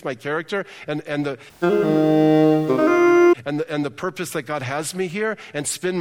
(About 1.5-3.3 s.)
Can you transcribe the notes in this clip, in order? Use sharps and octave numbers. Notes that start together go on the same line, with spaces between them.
F3
G#3
D#3
C3
D#4
F4